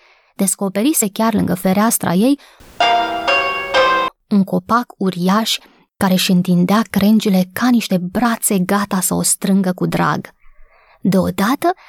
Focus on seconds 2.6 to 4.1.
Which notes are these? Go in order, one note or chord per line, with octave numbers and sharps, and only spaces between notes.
E3 G3 A#3 F5
B2 G3 C#5
E3 G3 B3 C5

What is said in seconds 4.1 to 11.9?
un copac uriaș care își întindea crengile ca niște brațe gata să o strângă cu drag. Deodată